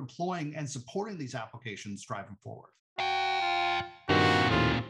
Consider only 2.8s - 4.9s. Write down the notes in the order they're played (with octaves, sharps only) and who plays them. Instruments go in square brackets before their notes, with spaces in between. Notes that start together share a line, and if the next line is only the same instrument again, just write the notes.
[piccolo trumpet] F#4 [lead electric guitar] F5 G5
[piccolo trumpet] F4
[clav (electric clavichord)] G2 D#3 F4 [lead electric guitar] A#2 C4 [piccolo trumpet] F#4
[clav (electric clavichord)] D#2 A2 [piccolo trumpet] F4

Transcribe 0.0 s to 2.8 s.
deploying and supporting these applications driving forward.